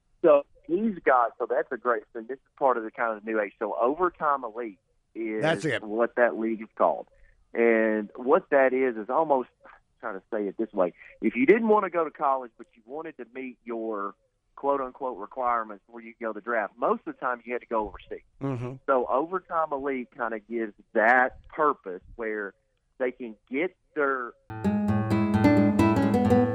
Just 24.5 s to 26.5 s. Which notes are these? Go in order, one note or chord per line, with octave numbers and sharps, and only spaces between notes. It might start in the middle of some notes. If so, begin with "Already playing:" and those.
Already playing: A2
G#3
A2
G#3 E4
A2
D4
G#3
A2 E4
C#4
G#3
B3
A2
B3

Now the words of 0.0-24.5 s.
So he's got. So that's a great. So this is part of the kind of new age. So overtime elite is that's it. what that league is called. And what that is is almost i trying to say it this way. If you didn't want to go to college, but you wanted to meet your quote unquote requirements where you go to the draft, most of the time you had to go overseas. Mm-hmm. So Overtime Elite kind of gives that purpose where they can get their